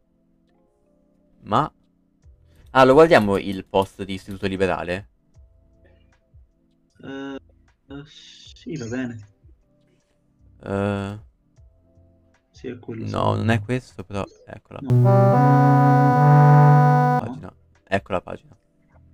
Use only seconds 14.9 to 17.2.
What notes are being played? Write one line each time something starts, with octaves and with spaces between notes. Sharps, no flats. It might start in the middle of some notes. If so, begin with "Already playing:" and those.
Already playing: B2
G3
C#3 B3
D3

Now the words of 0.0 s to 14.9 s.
Ma... Ah, lo guardiamo il post di Istituto Liberale? Eh, eh, sì, va bene. Eh, Sì, è quello. no, non è questo, però... Ecco la No?